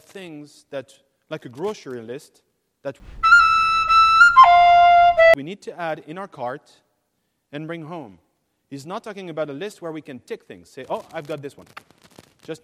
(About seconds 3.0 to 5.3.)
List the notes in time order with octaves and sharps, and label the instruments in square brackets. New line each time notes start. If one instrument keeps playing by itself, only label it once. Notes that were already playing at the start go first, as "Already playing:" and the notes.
[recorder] E6
F6
E6
E6
F6
C6
F5
E5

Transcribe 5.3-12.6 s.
we need to add in our cart and bring home. He's not talking about a list where we can tick things, say, oh, I've got this one. Just